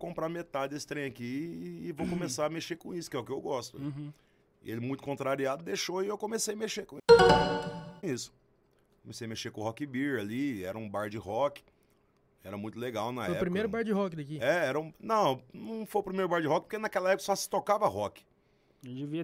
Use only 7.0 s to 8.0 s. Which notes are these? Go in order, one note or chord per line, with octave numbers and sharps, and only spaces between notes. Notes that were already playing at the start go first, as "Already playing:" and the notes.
A#4
F#4
D4